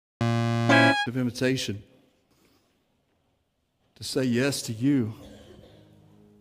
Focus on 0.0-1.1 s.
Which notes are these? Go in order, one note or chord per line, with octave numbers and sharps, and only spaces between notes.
A#2
C#4 E4 C5 G#5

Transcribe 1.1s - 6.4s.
of invitation to say yes to you.